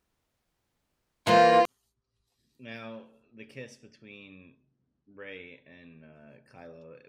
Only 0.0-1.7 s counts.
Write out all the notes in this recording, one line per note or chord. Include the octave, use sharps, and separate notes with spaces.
E3 A#3 F4 C5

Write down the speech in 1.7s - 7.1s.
Now the kiss between Rey and uh, Kylo.